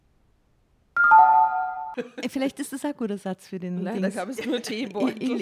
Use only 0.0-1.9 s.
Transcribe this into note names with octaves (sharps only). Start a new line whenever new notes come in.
F6
D#6
A5
F#5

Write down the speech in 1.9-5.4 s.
Äh, Vielleicht ist das ein guter Satz für den Leider Dings. gab es nur Teebeutel.